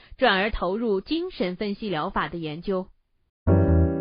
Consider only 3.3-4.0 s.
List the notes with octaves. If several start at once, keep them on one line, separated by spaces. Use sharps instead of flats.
F#2 E3 G3 C#4
E2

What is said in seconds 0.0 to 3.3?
转而投入精神分析疗法的研究。